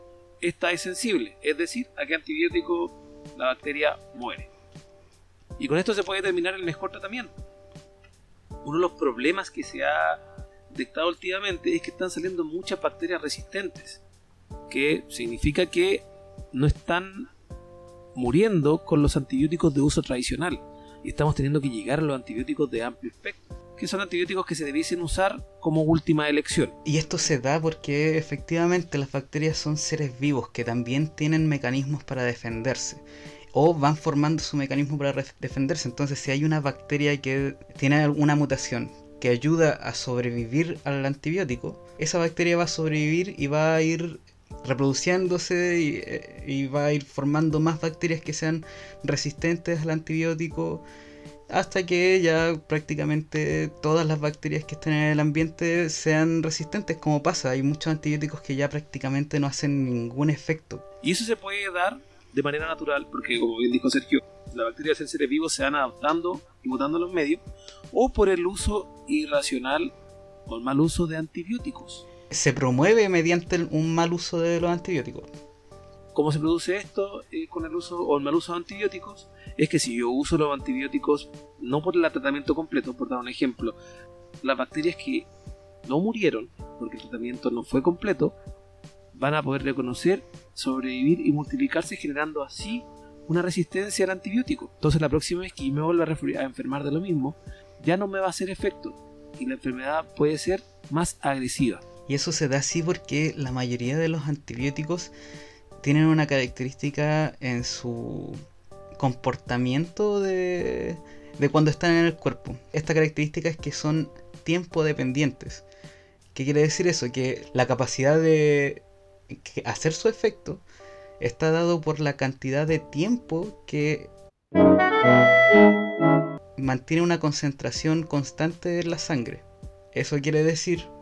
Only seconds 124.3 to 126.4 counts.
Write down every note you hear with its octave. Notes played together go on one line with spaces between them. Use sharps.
F#2 C#3 G#3 D#4 E4
F#4
A4
B2 G#3 B3 E5
G#3 D#4 G#4
D#3 G#3 C#4 E4 E5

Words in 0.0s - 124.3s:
esta es sensible, es decir, a qué antibiótico la bacteria muere. Y con esto se puede determinar el mejor tratamiento. Uno de los problemas que se ha detectado últimamente es que están saliendo muchas bacterias resistentes, que significa que no están muriendo con los antibióticos de uso tradicional y estamos teniendo que llegar a los antibióticos de amplio espectro, que son antibióticos que se debiesen usar como última elección. Y esto se da porque efectivamente las bacterias son seres vivos que también tienen mecanismos para defenderse o van formando su mecanismo para defenderse. Entonces, si hay una bacteria que tiene alguna mutación que ayuda a sobrevivir al antibiótico, esa bacteria va a sobrevivir y va a ir reproduciéndose y, eh, y va a ir formando más bacterias que sean resistentes al antibiótico hasta que ya prácticamente todas las bacterias que están en el ambiente sean resistentes, como pasa, hay muchos antibióticos que ya prácticamente no hacen ningún efecto. Y eso se puede dar de manera natural, porque como bien dijo Sergio, las bacterias en seres vivos se van adaptando y mutando los medios, o por el uso irracional o el mal uso de antibióticos. Se promueve mediante un mal uso de los antibióticos. ¿Cómo se produce esto eh, con el uso o el mal uso de antibióticos? Es que si yo uso los antibióticos no por el tratamiento completo, por dar un ejemplo, las bacterias que no murieron porque el tratamiento no fue completo, van a poder reconocer, sobrevivir y multiplicarse generando así una resistencia al antibiótico. Entonces la próxima vez que me vuelva a, enfermar de lo mismo, ya no me va a hacer efecto y la enfermedad puede ser más agresiva. Y eso se da así porque la mayoría de los antibióticos tienen una característica en su comportamiento de, de cuando están en el cuerpo. Esta característica es que son tiempo dependientes. ¿Qué quiere decir eso? Que la capacidad de hacer su efecto está dado por la cantidad de tiempo que